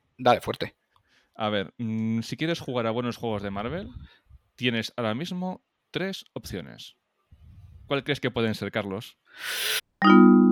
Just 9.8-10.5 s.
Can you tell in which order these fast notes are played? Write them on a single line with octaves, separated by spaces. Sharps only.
G3 D#4 F4 B3